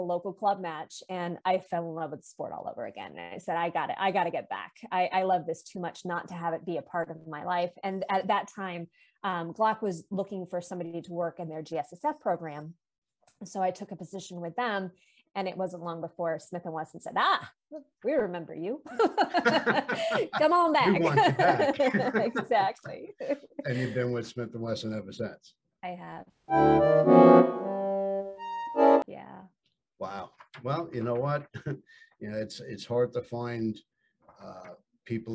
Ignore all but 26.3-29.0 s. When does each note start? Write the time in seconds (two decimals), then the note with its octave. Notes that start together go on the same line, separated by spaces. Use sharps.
26.51 D2 D3 E4 G5
26.79 D#3 D5
27.05 E3 F3 A#3 B3 C#4 F#4
27.59 G3
28.38 A#5
28.77 C#4 E4 G#4 A#4 D5 A5